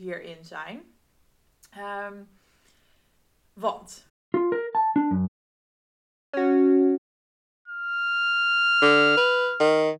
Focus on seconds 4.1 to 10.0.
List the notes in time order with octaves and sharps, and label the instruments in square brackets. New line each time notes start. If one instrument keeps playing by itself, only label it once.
[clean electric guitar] F4
A#4
A5
D4
F#2
[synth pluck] C#4 F#4
[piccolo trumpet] F6
[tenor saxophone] D3
B4
D#3